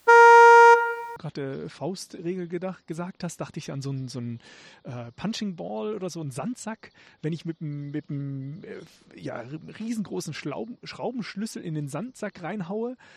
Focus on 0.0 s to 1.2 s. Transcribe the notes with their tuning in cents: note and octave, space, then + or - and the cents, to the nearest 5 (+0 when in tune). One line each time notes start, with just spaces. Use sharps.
A#4 +10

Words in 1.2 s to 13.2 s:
gerade Faustregel gedacht, gesagt hast, dachte ich an so einen so äh, Punching Ball oder so einen Sandsack. Wenn ich mit einem mit äh, ja, riesengroßen Schlauben, Schraubenschlüssel in den Sandsack reinhaue,